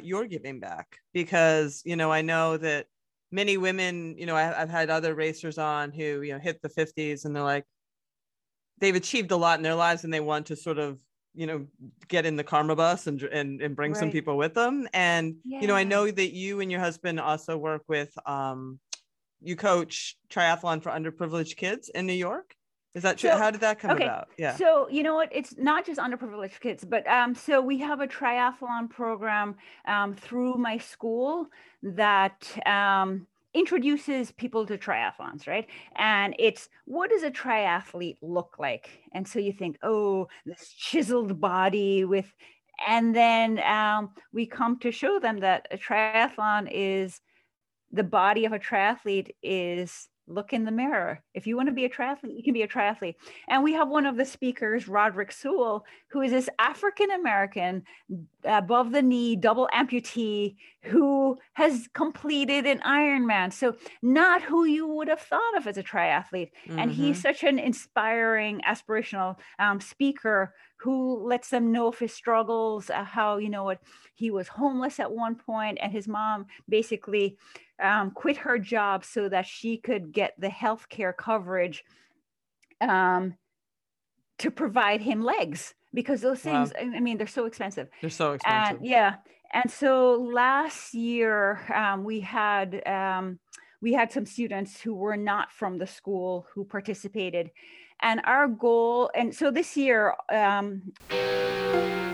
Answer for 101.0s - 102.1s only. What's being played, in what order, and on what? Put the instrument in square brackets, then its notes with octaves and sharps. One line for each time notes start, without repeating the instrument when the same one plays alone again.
[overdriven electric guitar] F#3 D#4 [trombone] G4 [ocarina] B4
[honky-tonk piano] F4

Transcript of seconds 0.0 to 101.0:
your giving back because you know i know that many women you know I, i've had other racers on who you know hit the 50s and they're like they've achieved a lot in their lives and they want to sort of you know get in the karma bus and and, and bring right. some people with them and yeah. you know i know that you and your husband also work with um you coach triathlon for underprivileged kids in new york is that true? So, How did that come okay. about? Yeah. So you know what? It's not just underprivileged kids, but um, so we have a triathlon program um, through my school that um, introduces people to triathlons, right? And it's what does a triathlete look like? And so you think, oh, this chiseled body with, and then um, we come to show them that a triathlon is the body of a triathlete is look in the mirror. If you want to be a triathlete, you can be a triathlete. And we have one of the speakers, Roderick Sewell, who is this African American, above the knee, double amputee, who has completed an Ironman. So, not who you would have thought of as a triathlete. Mm-hmm. And he's mm-hmm. such an inspiring, aspirational um, speaker who lets them know of his struggles, uh, how, you know, what he was homeless at one point, and his mom basically um, quit her job so that she could get the health care coverage um, to provide him legs because those things wow. i mean they're so expensive. They're so expensive. And, yeah. And so last year um, we had um, we had some students who were not from the school who participated. And our goal and so this year um,